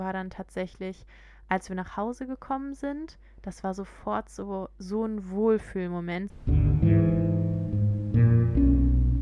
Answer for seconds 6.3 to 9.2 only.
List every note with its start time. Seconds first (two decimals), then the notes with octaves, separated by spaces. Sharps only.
6.47 G#1 D#2 D3
6.82 G#2 E3
7.72 G#2
8.14 F2 A#2
8.55 B1 C#4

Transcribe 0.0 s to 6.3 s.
war dann tatsächlich, als wir nach Hause gekommen sind. Das war sofort so, so ein Wohlfühlmoment.